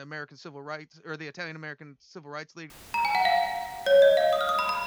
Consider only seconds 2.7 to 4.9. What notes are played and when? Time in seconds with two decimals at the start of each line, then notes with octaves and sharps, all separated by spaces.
2.94 A#5
3.05 G#5
3.15 F#5
3.25 F5
3.86 C#5
4.02 D#5
4.17 F5
4.33 D#6
4.41 F6
4.49 D#6
4.59 B5
4.69 B5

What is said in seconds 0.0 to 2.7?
American Civil Rights or the Italian American Civil Rights League